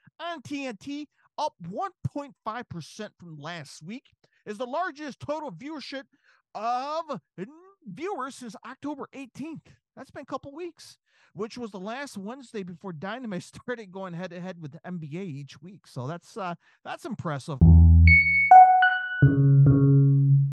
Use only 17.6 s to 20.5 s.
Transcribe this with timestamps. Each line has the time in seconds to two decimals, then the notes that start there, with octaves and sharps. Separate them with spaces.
17.61 E2
18.07 C#7
18.51 F#5
18.82 F#6
19.22 C#3
19.66 C#3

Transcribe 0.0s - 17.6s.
on TNT, up 1.5% from last week. Is the largest total viewership of viewers since October 18th. That's been a couple weeks, which was the last Wednesday before Dynamite started going head to head with the NBA each week. So that's uh that's impressive,